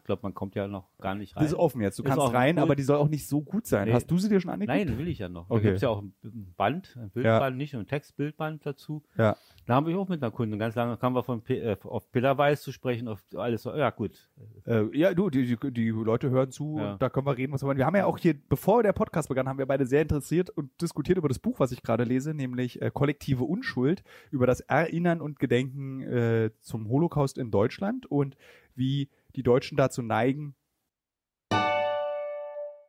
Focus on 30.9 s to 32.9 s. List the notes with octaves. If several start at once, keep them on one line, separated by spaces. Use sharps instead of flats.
D5 F#5 A5